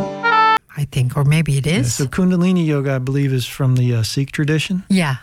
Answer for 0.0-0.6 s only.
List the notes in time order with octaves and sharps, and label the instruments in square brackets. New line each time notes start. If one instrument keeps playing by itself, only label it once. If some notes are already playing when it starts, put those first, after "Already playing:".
Already playing: [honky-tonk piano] D3 G3 D4 G4
[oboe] A#4
A4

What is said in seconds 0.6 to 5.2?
I think, or maybe it is. Yeah, so Kundalini Yoga, I believe, is from the uh, Sikh tradition, yeah.